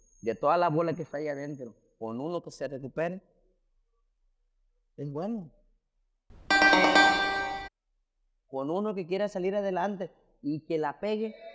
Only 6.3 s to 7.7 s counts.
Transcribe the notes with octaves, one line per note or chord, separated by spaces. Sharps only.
G4
G4
F#3
F#4
G4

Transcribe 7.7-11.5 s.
Con uno que quiera salir adelante y que la pegue,